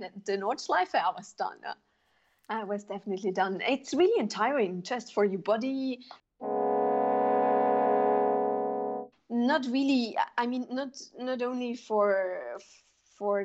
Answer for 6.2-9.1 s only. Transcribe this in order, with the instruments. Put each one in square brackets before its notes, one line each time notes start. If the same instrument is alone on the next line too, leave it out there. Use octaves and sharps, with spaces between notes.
[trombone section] C#3 G#3 A#3 B3